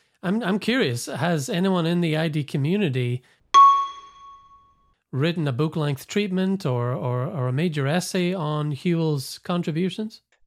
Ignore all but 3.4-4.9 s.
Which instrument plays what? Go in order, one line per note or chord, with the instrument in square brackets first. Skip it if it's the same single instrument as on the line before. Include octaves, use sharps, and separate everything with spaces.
[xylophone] C#6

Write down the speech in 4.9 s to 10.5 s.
written a book length treatment or, or, or a major essay on Whewell's contributions?